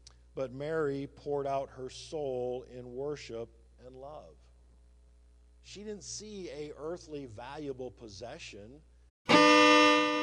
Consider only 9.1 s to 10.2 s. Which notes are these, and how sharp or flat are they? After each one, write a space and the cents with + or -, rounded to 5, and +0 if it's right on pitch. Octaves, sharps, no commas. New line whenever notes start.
D4 +40 B4 +0